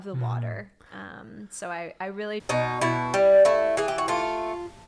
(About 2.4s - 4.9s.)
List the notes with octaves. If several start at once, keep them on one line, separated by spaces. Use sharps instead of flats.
B2 D#4
B2 E4
G3
A3 E4
E3 G#4
G4
F#4
A3 F4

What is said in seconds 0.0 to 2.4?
the mm. water. Um, so I, I really